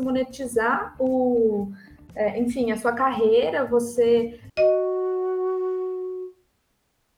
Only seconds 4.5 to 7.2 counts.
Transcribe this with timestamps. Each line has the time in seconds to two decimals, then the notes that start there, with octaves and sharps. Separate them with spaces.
4.57 F#4 D#5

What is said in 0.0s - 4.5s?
monetizar o, é, enfim, a sua carreira, você